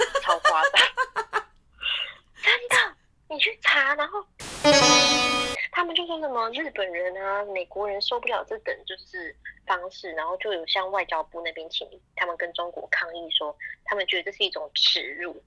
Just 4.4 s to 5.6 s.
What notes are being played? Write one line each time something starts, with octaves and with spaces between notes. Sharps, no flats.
D4
C#4
B3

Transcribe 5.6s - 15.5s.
他们就说什么日本人啊、美国人受不了这等就是方式，然后就有向外交部那边请他们跟中国抗议说，他们觉得这是一种耻辱。